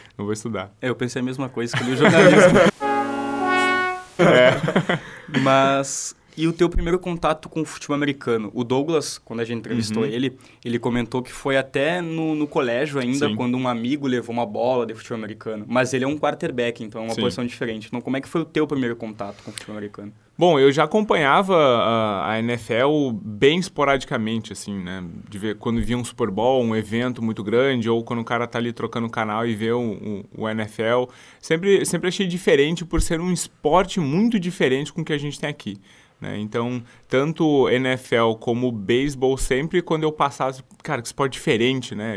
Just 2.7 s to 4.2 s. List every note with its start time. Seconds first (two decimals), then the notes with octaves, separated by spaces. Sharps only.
2.81 A#2 G#3 C#4 G#4
3.40 F#4